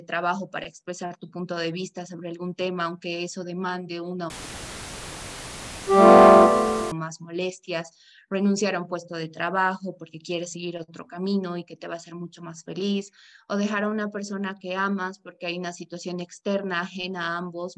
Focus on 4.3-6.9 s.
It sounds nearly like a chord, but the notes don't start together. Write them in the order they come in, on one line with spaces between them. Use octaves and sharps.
G4 G3 A3 F4 B3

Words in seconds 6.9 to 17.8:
más molestias, renunciar a un puesto de trabajo porque quieres seguir otro camino y que te va a hacer mucho más feliz, o dejar a una persona que amas porque hay una situación externa ajena a ambos